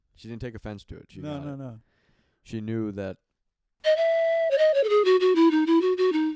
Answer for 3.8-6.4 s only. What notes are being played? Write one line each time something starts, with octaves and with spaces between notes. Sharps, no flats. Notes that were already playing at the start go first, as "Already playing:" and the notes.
D#5
E5
C#5
D#5
C#5
A4
G#4
F#4
F#4
E4
D#4
E4
F#4
F#4
D#4